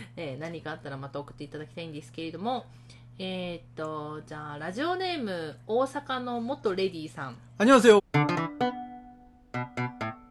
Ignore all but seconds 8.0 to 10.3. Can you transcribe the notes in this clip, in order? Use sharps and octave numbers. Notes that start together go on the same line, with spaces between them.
D3
F3
E3
B3
B2
B2
A2